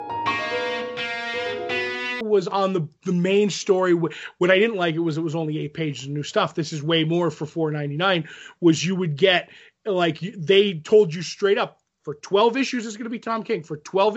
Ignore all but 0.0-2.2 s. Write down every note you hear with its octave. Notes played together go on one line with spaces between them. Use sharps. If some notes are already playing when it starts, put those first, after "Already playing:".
Already playing: A#4 G#5
A#5
A#3 C#6
D#5
B4
A#3
B4
G#4
F4
B3 F#4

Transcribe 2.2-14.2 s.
was on the the main story. What I didn't like it was it was only eight pages of new stuff. This is way more for four ninety nine. Was you would get like they told you straight up for 12 issues it's going to be Tom King. For 12